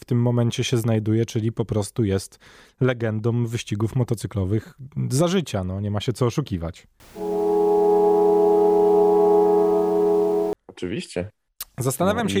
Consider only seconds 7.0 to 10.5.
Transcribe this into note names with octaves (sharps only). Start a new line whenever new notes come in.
F#3 A3 E4 G#4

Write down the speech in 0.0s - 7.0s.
tym momencie się znajduje, czyli po prostu jest legendą wyścigów motocyklowych za życia, no nie ma się co oszukiwać.